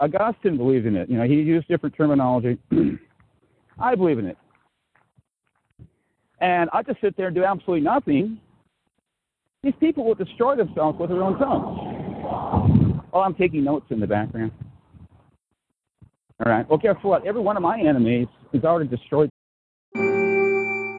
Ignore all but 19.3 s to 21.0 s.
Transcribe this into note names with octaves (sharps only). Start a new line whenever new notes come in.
A2 F#3 G4 D7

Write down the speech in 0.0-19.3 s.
Augustine believed in it. You know, he used different terminology. I believe in it and I just sit there and do absolutely nothing, these people will destroy themselves with their own tongues. Oh, I'm taking notes in the background. All right. Well, guess what? Every one of my enemies has already destroyed